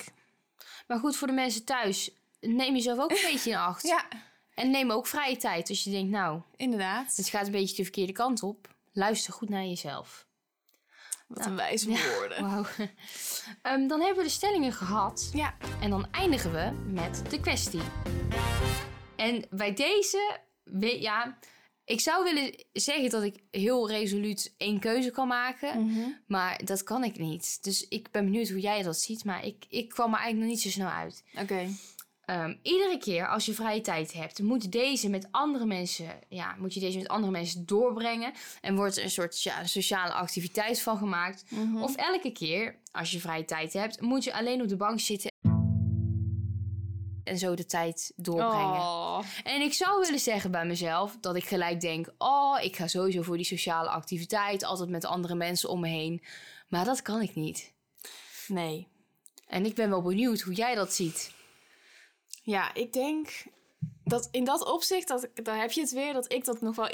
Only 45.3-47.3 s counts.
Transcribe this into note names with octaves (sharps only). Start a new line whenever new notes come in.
F#2 A2 E3 A3